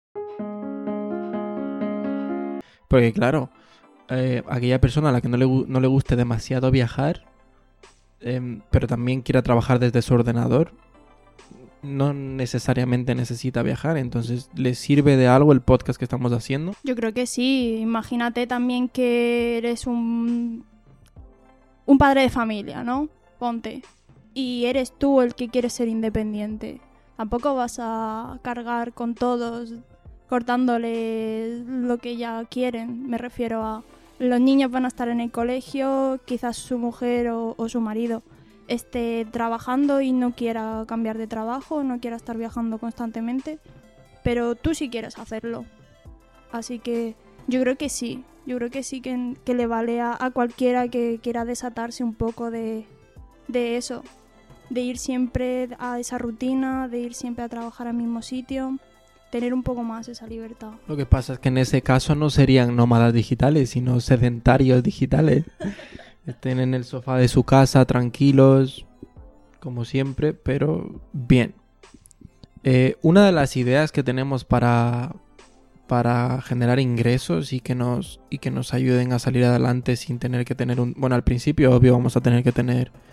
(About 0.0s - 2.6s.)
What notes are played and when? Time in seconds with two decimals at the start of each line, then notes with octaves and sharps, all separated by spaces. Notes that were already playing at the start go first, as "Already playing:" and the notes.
0.15 G#4
0.39 G#3
0.62 C#4
0.87 G#3
1.10 F4
1.33 G#3
1.57 C#4
1.81 G#3
2.04 C#4
2.29 F4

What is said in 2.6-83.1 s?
Porque claro, eh, aquella persona a la que no le, no le guste demasiado viajar, eh, pero también quiera trabajar desde su ordenador, no necesariamente necesita viajar, entonces ¿le sirve de algo el podcast que estamos haciendo? Yo creo que sí. Imagínate también que eres un, un padre de familia, ¿no? Ponte. Y eres tú el que quieres ser independiente. Tampoco vas a cargar con todos cortándole lo que ya quieren. Me refiero a los niños van a estar en el colegio, quizás su mujer o, su marido esté trabajando y no quiera cambiar de trabajo, no quiera estar viajando constantemente, pero tú sí quieres hacerlo. Así que yo creo que sí, yo creo que sí que, que le vale a, a cualquiera que quiera desatarse un poco de, de eso, de ir siempre a esa rutina, de ir siempre a trabajar al mismo sitio, tener un poco más esa libertad. Lo que pasa es que en ese caso no serían nómadas digitales, sino sedentarios digitales. Estén en el sofá de su casa, tranquilos, como siempre, pero bien. Eh, una de las ideas que tenemos para, para generar ingresos y que, nos, y que nos ayuden a salir adelante sin tener que tener un... Bueno, al principio, obvio, vamos a tener que tener